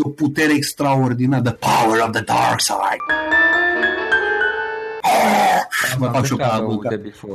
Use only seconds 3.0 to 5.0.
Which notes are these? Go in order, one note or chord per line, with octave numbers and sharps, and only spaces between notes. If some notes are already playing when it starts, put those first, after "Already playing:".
Already playing: D6
D#4 G#6
D#4
E4 A6
F4 A6
A#3 D#4 F#4
G#6
E4 F#4 A4
G6
G#4
A4 F#6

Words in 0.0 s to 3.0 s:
o putere extraordinară, the power of the dark side.